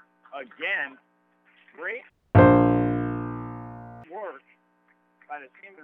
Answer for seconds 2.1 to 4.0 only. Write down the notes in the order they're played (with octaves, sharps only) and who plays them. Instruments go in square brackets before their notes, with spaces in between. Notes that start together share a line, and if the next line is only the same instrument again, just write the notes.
[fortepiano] A#1 C5